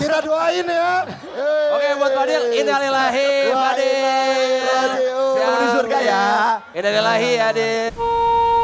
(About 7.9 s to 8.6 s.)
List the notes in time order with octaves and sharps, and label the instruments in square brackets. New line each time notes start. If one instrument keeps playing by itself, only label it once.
[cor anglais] A#4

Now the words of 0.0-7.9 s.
Kita doain ya. Eh, Oke buat Fadil, innalillahi Fadil. Rajiun. Siap. Di surga ya. Innalillahi ya Dil.